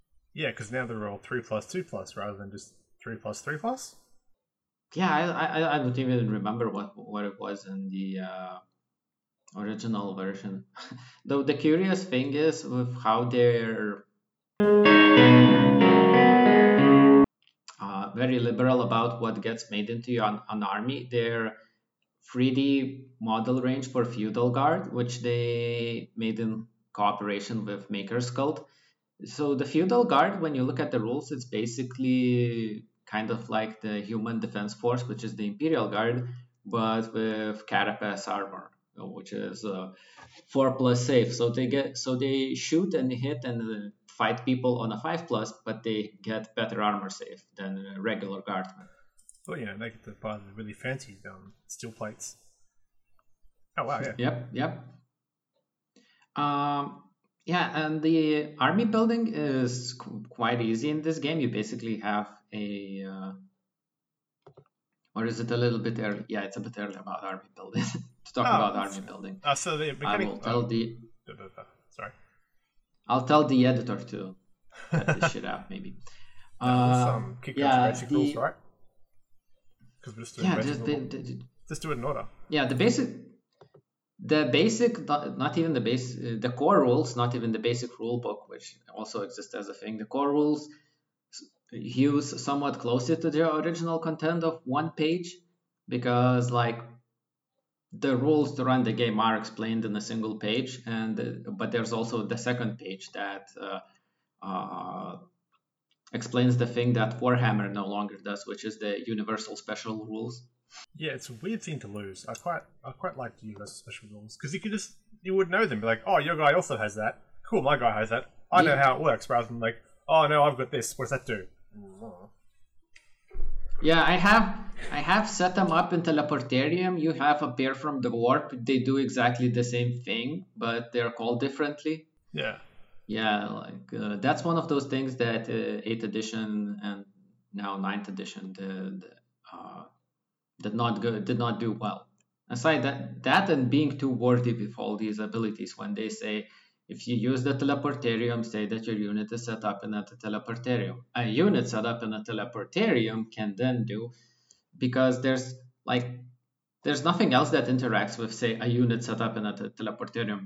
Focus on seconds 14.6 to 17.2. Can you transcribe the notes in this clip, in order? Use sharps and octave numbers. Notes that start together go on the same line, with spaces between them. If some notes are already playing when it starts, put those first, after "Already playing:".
Already playing: G#3
D#4 C#5
B2 B4
C#2
F#3 A#4
B3
G#3
C#3